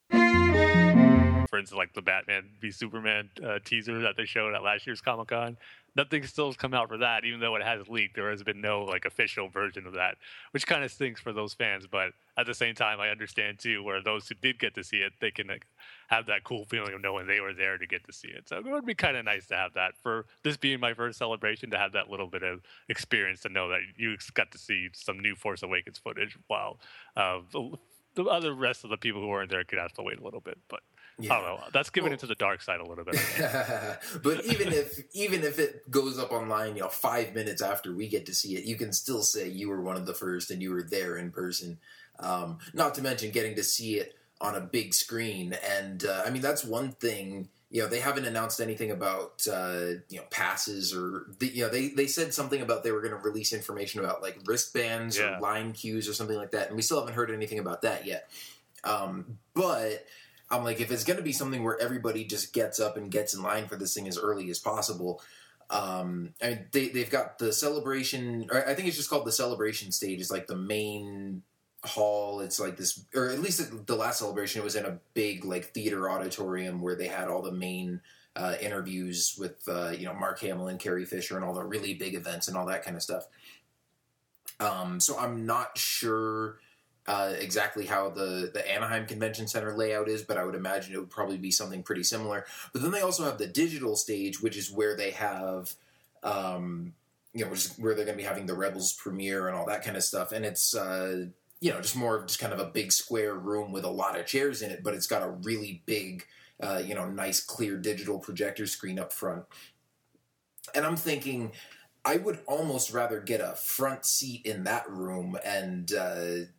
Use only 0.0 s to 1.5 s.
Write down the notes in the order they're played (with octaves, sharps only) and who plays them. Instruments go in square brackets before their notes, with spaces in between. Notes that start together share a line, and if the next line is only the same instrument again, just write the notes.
[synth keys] A#3 [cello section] F4
[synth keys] F2
[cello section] D#4 [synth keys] G#4
[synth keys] F3
[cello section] C3 [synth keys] A#3
[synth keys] F2